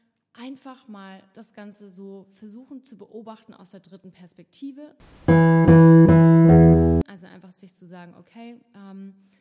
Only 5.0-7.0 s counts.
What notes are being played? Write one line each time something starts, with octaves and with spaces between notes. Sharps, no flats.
E3
E3
E3
E2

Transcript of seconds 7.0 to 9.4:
Also einfach sich zu sagen, okay, ähm,